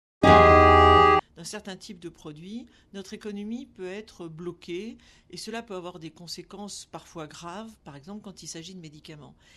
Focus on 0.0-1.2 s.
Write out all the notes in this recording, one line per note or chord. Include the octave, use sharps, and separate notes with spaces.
E2 G2 D#4 G4 G#4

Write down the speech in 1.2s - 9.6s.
d'un certain type de produit, notre économie peut être bloquée et cela peut avoir des conséquences parfois graves, par exemple quand il s'agit de médicaments.